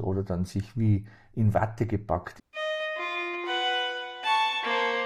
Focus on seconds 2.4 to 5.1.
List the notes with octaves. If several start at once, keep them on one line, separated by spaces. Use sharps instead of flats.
D#5
F4
B4 F#5
A5 C#6
A#3 C5